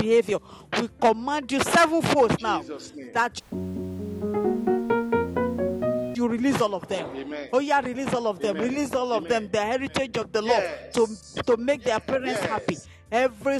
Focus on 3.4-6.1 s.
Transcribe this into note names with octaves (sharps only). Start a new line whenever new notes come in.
F#2
F#2
G#3
G#3
G#4
A#3 F#4
A#3 F#4
A#3 A#4
F2 A#4
A#3 B4
F#3 C#5
B2 D#5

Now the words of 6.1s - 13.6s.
you release all of them. Amen. Oh yeah, release all of them. Release all of them. The heritage of the Lord Yes. to, to make their parents Yes. happy. Every